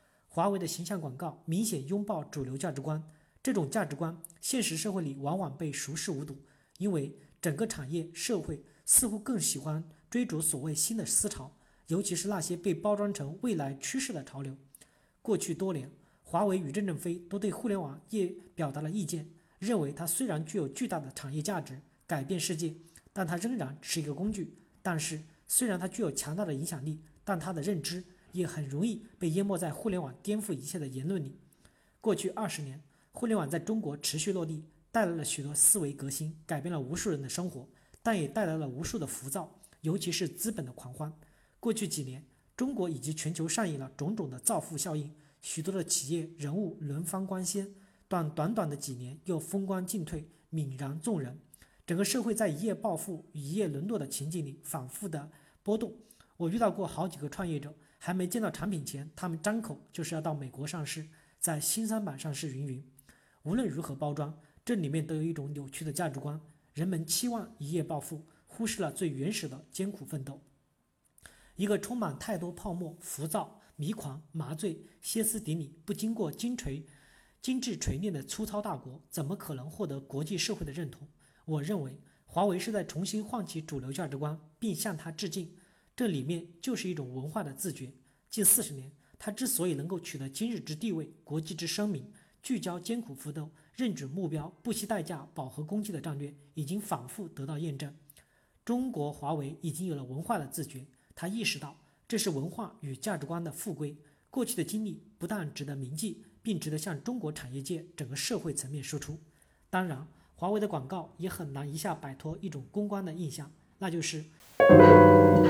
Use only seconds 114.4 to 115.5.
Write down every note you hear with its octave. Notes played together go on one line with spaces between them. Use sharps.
C#5
G2 D#3 F#3 C5
B4
B4
D#3 F#3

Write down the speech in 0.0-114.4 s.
华为的形象广告明显拥抱主流价值观，这种价值观现实社会里往往被熟视无睹，因为整个产业社会似乎更喜欢追逐所谓新的思潮，尤其是那些被包装成未来趋势的潮流。过去多年，华为与任正非都对互联网业表达了意见，认为它虽然具有巨大的产业价值，改变世界，但它仍然是一个工具。但是，虽然它具有强大的影响力，但它的认知。也很容易被淹没在互联网颠覆一切的言论里。过去二十年，互联网在中国持续落地，带来了许多思维革新，改变了无数人的生活，但也带来了无数的浮躁，尤其是资本的狂欢。过去几年，中国以及全球上演了种种的造富效应，许多的企业人物轮番光鲜，但短短的几年又风光尽退，泯然众人。整个社会在一夜暴富、一夜沦落的情景里反复的波动。我遇到过好几个创业者。还没见到产品前，他们张口就是要到美国上市，在新三板上市，云云。无论如何包装，这里面都有一种扭曲的价值观。人们期望一夜暴富，忽视了最原始的艰苦奋斗。一个充满太多泡沫、浮躁、迷狂、麻醉、歇斯底里、不经过精锤、精致锤炼的粗糙大国，怎么可能获得国际社会的认同？我认为，华为是在重新唤起主流价值观，并向它致敬。这里面就是一种文化的自觉。近四十年，他之所以能够取得今日之地位、国际之声名，聚焦艰苦奋斗、认准目标、不惜代价饱和攻击的战略，已经反复得到验证。中国华为已经有了文化的自觉，他意识到这是文化与价值观的复归。过去的经历不但值得铭记，并值得向中国产业界整个社会层面输出。当然，华为的广告也很难一下摆脱一种公关的印象，那就是